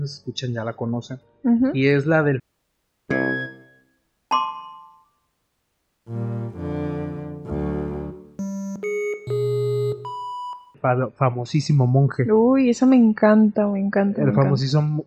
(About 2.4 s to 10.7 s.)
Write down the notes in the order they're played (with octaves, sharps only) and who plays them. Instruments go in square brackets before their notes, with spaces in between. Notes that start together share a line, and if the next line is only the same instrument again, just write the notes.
[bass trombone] C2 [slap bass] C3 [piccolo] G#6
[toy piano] A5 C6 D6
[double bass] A#2 G3
F2 D3
D2 F#3
[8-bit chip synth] G3
G#4 C#7
B2 G#4
B5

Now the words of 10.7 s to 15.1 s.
fa- famosísimo monje. Uy, esa me encanta, me encanta. me El encanta. famosísimo,